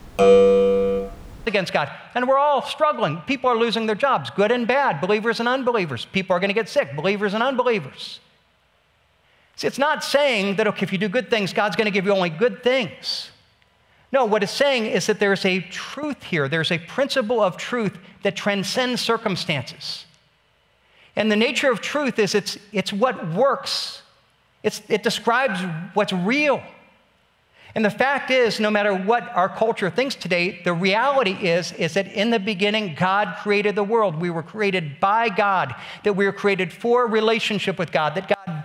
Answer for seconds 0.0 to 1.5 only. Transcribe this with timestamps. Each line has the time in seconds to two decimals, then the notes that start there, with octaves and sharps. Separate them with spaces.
0.19 G2